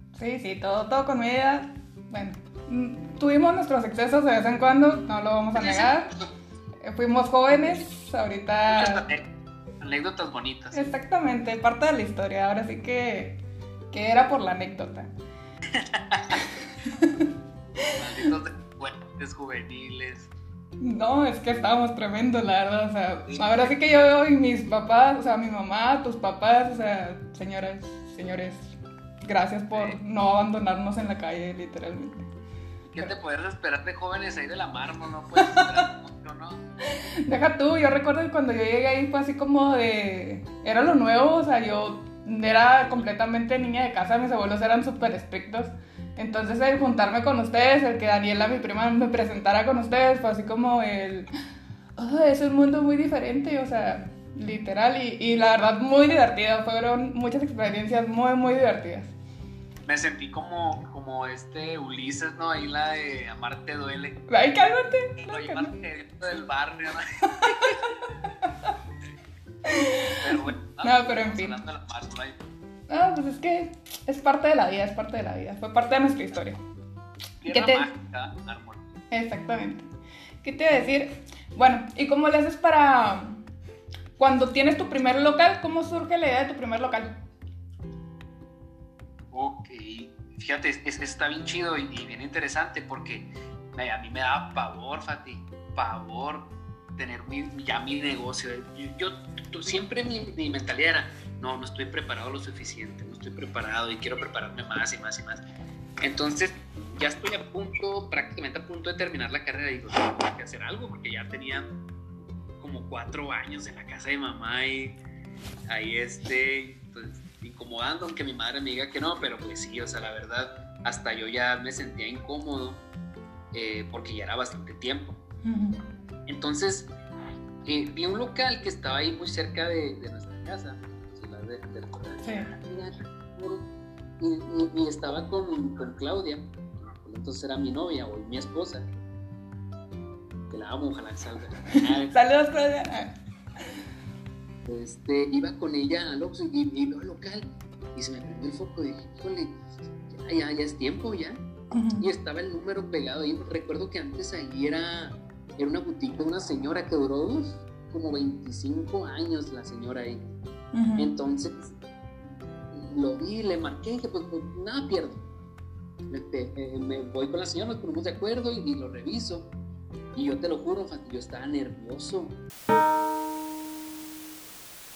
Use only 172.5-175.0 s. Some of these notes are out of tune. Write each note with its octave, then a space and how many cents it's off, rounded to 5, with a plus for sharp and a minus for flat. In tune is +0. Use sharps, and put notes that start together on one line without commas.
D#4 +0 A4 +30